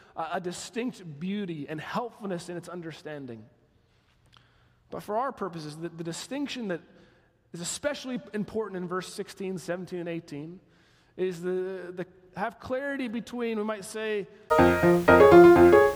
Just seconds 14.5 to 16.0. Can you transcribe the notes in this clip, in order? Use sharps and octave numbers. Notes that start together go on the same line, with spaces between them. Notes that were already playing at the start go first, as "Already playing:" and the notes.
Already playing: A#4 D#5
F2
F3
F2 A#4 D#5
G#4 C#5
F3 F4
F4
F2 F4
G#4 C#5